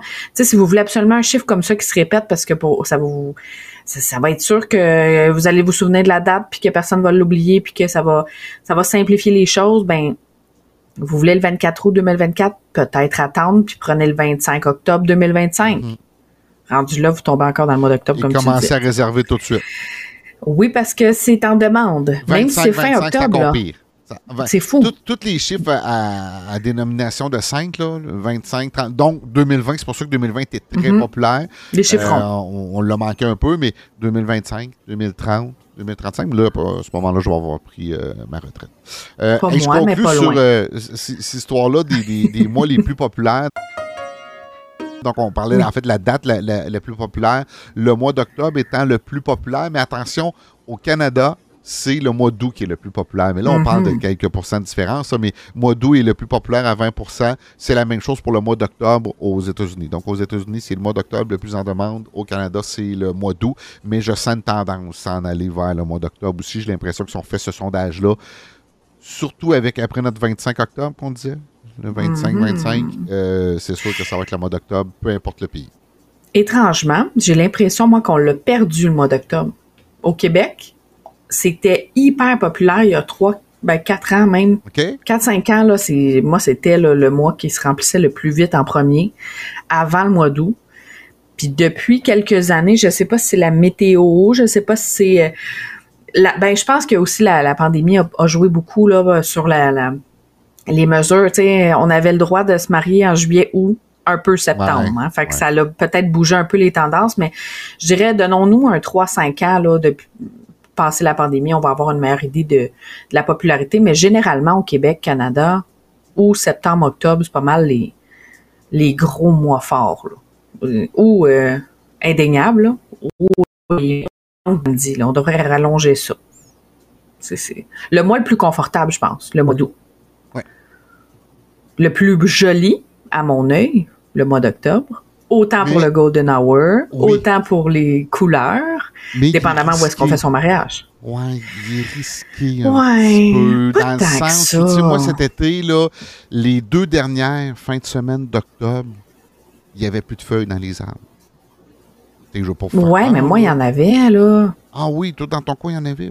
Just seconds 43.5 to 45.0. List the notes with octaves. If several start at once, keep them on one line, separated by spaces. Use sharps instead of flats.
F5
D#5
C#5
D#4